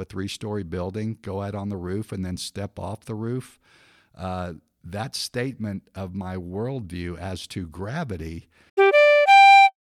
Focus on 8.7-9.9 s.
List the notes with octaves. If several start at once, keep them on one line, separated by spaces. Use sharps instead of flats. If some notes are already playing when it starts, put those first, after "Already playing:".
G4
D5
G5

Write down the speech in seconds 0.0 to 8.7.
a three story building, go out on the roof, and then step off the roof. Uh, that statement of my worldview as to gravity